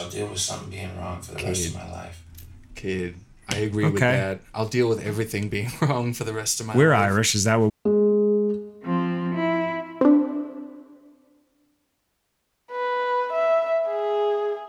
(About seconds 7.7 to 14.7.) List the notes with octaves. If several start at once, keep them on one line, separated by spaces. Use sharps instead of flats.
G#3
F3 C4
E4
C4 D4
B4
E5
G#4